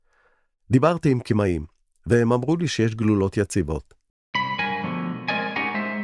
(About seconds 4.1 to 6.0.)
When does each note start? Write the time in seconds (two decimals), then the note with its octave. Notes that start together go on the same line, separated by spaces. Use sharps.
4.35 C2 B5
4.59 G2 F#3 A#4 G#5
4.84 B2 D3 F3 A3
5.28 G#3 C4 A#4 D5 D#5 G#5
5.56 C#4 D#4 G4 A#4 F#5 G#5
5.74 G#3 C5 E5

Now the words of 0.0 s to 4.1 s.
דיברתי עם קמעים, והם אמרו לי שיש גלולות יציבות.